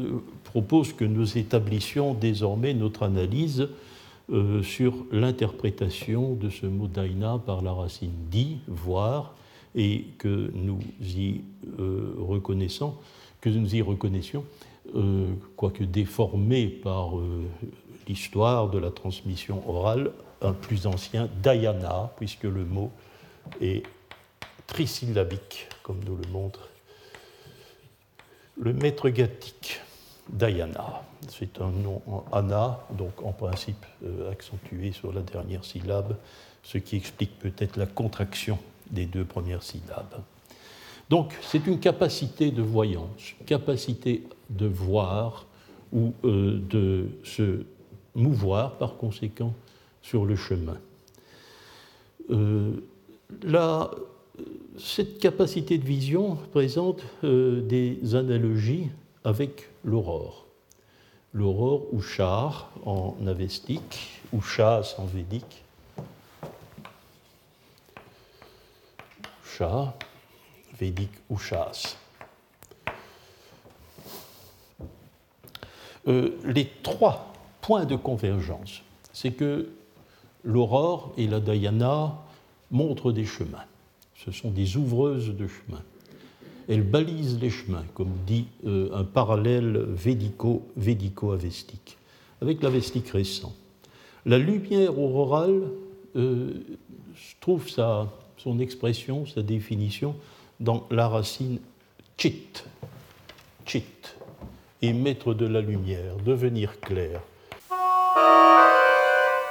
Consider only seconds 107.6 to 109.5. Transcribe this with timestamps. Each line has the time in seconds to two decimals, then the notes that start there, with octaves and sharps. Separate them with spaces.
107.71 F#4
108.16 E4 F#4 A#4 D5 D#5
108.56 B4 C5 D5 F#5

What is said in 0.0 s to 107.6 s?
propose que nous établissions désormais notre analyse euh, sur l'interprétation de ce mot daina par la racine di, voir, et que nous y euh, reconnaissions, euh, quoique déformé par l'histoire de la transmission orale, un plus ancien dayana, puisque le mot est trisyllabique, comme nous le montre le maître gathique. Diana. C'est un nom en Anna, donc en principe euh, accentué sur la dernière syllabe, ce qui explique peut-être la contraction des deux premières syllabes. Donc c'est une capacité de voyance, capacité de voir ou euh, de se mouvoir par conséquent sur le chemin. Euh, cette capacité de vision présente des analogies avec l'aurore. L'aurore ou char en avestique, ou chas en védique. Védique ou. Euh, les trois points de convergence, c'est que l'aurore et la dayana montrent des chemins. Ce sont des ouvreuses de chemins elle balise les chemins, comme dit euh, un parallèle védico-avestique, avec l'avestique récent. La lumière aurorale euh, trouve sa, son expression, sa définition dans la racine chit, chit, émettre de la lumière, devenir clair.